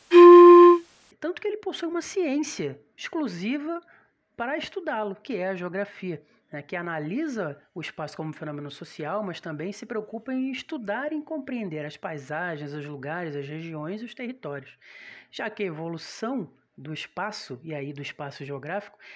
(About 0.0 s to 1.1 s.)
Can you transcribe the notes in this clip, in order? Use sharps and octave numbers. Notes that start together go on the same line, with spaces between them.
F4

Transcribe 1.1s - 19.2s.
tanto que ele possui uma ciência exclusiva para estudá-lo, que é a geografia, né? que analisa o espaço como um fenômeno social, mas também se preocupa em estudar e compreender as paisagens, os lugares, as regiões e os territórios, já que a evolução do espaço, e aí do espaço geográfico,